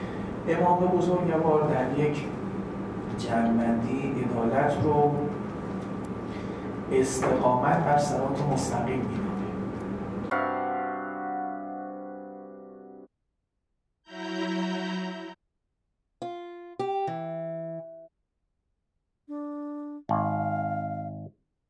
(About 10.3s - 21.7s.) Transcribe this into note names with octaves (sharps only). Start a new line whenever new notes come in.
G2 C3 F#4 F5
F#3 E4 A#5 G6
F4
G4
E3
D4
G#1 F5